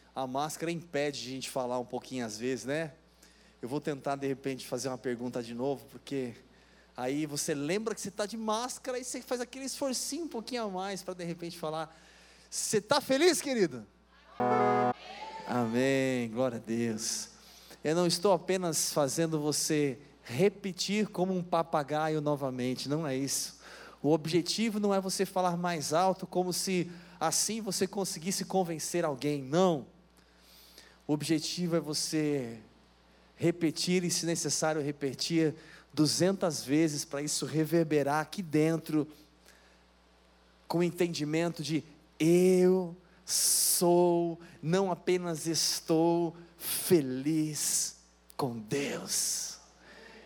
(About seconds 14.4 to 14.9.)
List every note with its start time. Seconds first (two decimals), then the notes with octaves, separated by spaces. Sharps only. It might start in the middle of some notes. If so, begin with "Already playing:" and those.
Already playing: B2 G#3 B3
14.50 A4
14.59 G#4